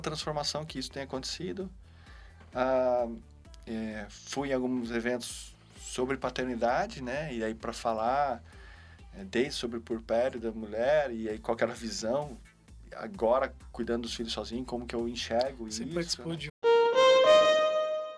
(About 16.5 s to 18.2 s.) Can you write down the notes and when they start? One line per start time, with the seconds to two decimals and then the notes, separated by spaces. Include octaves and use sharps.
16.64 A#4
16.95 C5
17.27 D#5